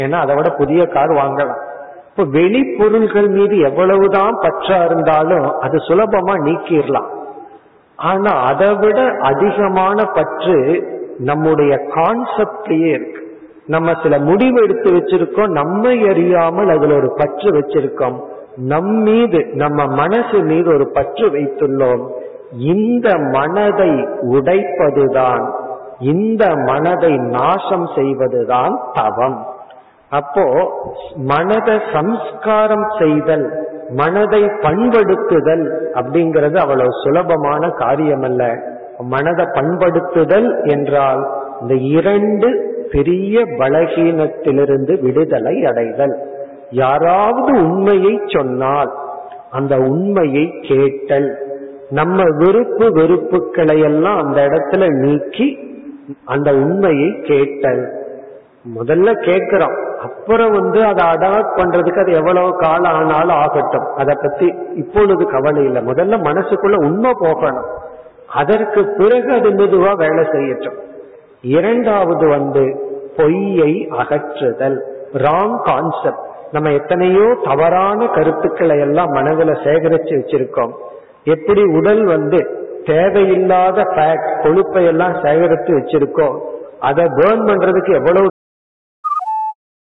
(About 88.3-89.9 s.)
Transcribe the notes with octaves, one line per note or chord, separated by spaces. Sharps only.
D#6
D6
D#6
F#5
A5